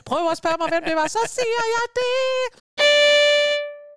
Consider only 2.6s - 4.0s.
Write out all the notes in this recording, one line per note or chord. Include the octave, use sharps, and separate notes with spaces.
D5